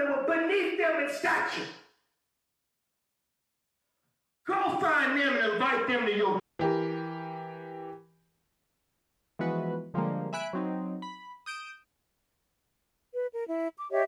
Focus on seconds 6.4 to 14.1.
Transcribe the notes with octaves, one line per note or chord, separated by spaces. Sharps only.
E3 G4 A#4
E3 F3 G#3 B3 F#4 B4
D3 F3 G3 G#3 A#3
E5 G#5 B5 F#6 D7
F#3 C4 D#4
B5
D#6 G6 D7 E7
B4
A#4
E4
D6
G4 C#5 D#5 E5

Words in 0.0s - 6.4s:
were beneath them in stature. Go find them and invite them to your